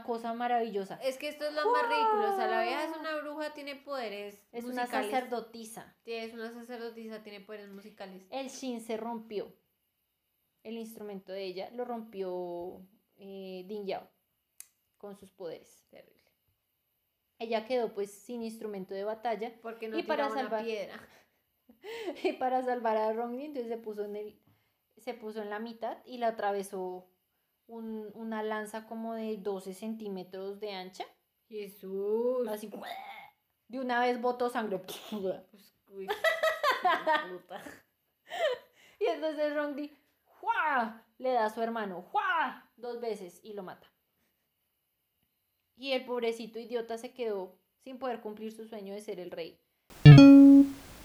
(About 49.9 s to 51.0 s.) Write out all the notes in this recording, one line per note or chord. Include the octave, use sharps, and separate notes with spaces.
D3
C#3
C#4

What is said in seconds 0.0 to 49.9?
cosa maravillosa. Es que esto es lo más ridículo. O sea, la vieja es una bruja, tiene poderes. Es una musicales. sacerdotisa. Sí, Es una sacerdotisa, tiene poderes musicales. El shin se rompió. El instrumento de ella lo rompió eh, Din Yao con sus poderes. Terrible. Ella quedó pues sin instrumento de batalla Porque no Y para una salvar- piedra. y para salvar a Rongdi entonces se puso en el se puso en la mitad y la atravesó un- una lanza como de 12 centímetros de ancha Jesús. así de una vez botó sangre Pues, uy, puta. y entonces Rongdi ¡juá! le da a su hermano ¡juá! dos veces y lo mata y el pobrecito idiota se quedó sin poder cumplir su sueño de ser el rey